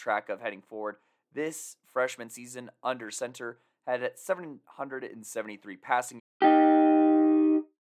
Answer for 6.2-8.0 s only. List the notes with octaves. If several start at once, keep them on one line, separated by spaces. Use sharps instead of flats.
D#4 G4